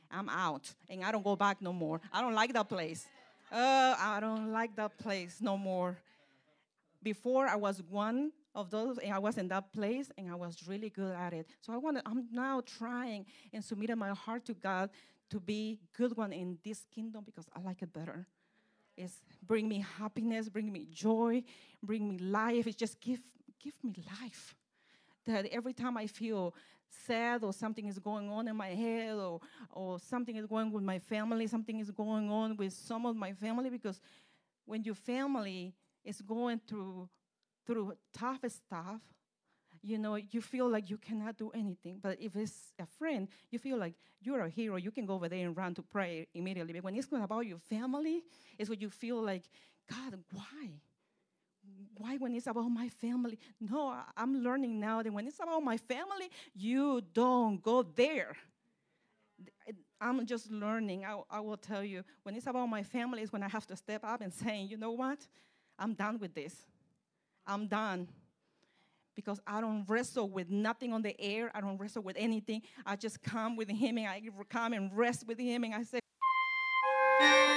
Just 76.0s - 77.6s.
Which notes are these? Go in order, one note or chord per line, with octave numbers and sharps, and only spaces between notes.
C6
C5 G#5
D4 A#6